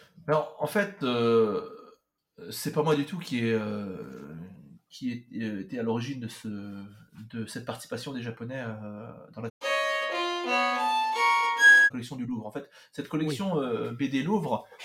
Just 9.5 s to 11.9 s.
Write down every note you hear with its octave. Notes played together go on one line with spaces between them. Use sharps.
C#5 D#5
F4
B3 C#5
A5
A#4 C#6
G#6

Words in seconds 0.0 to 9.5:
Alors, en fait, c'est pas moi du tout qui ai qui euh, était à l'origine de, ce, de cette participation des Japonais euh, dans la